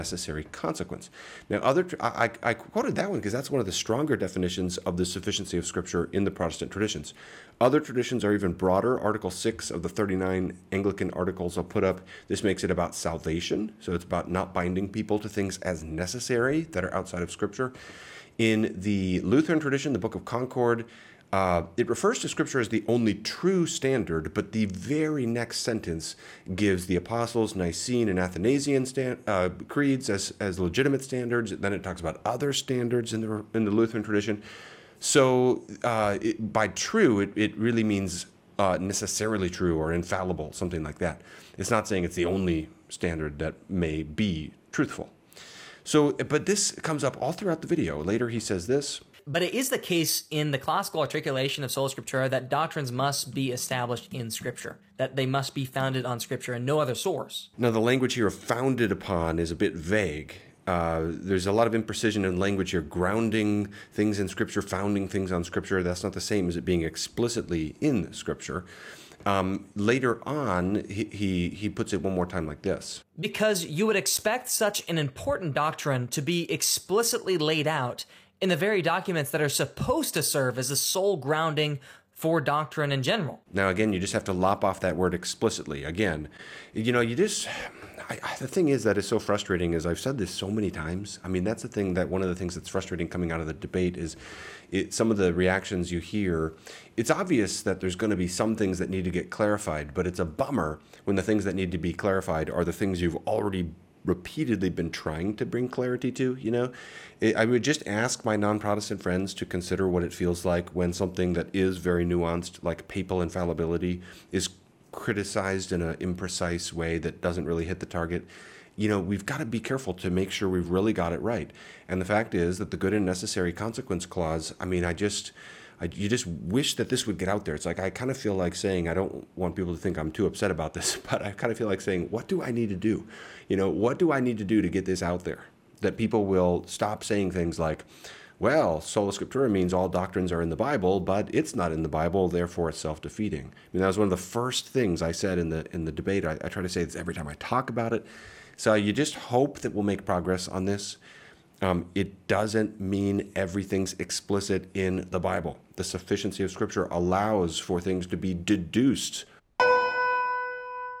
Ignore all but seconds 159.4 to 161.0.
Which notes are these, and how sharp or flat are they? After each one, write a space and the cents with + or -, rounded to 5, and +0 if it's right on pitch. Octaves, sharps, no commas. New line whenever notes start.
B4 +10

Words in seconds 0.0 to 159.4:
necessary consequence. Now, other I, I quoted that one because that's one of the stronger definitions of the sufficiency of Scripture in the Protestant traditions. Other traditions are even broader. Article 6 of the 39 Anglican articles I'll put up, this makes it about salvation. So it's about not binding people to things as necessary that are outside of Scripture. In the Lutheran tradition, the Book of Concord, uh, it refers to Scripture as the only true standard, but the very next sentence gives the Apostles' Nicene and Athanasian stand, uh, creeds as, as legitimate standards. Then it talks about other standards in the, in the Lutheran tradition. So uh, it, by true, it, it really means uh, necessarily true or infallible, something like that. It's not saying it's the only standard that may be truthful. So, but this comes up all throughout the video. Later, he says this. But it is the case in the classical articulation of sola scriptura that doctrines must be established in Scripture, that they must be founded on Scripture and no other source. Now, the language here of founded upon is a bit vague. Uh, there's a lot of imprecision in language here, grounding things in Scripture, founding things on Scripture. That's not the same as it being explicitly in Scripture. Um, later on, he, he, he puts it one more time like this. Because you would expect such an important doctrine to be explicitly laid out in the very documents that are supposed to serve as the sole grounding for doctrine in general. Now, again, you just have to lop off that word explicitly. Again, you know, you just, I, I, the thing is that is so frustrating is I've said this so many times. I mean, that's the thing that one of the things that's frustrating coming out of the debate is it, some of the reactions you hear. It's obvious that there's going to be some things that need to get clarified, but it's a bummer when the things that need to be clarified are the things you've already repeatedly been trying to bring clarity to. You know, I would just ask my non Protestant friends to consider what it feels like when something that is very nuanced, like papal infallibility, is criticized in an imprecise way that doesn't really hit the target. You know, we've got to be careful to make sure we've really got it right. And the fact is that the good and necessary consequence clause, I mean, I just. I, you just wish that this would get out there. It's like I kind of feel like saying I don't want people to think I'm too upset about this, but I kind of feel like saying, what do I need to do? You know, what do I need to do to get this out there? That people will stop saying things like, well, sola scriptura means all doctrines are in the Bible, but it's not in the Bible, therefore it's self-defeating. I mean, that was one of the first things I said in the in the debate. I, I try to say this every time I talk about it. So you just hope that we'll make progress on this. Um, it doesn't mean everything's explicit in the Bible. The sufficiency of Scripture allows for things to be deduced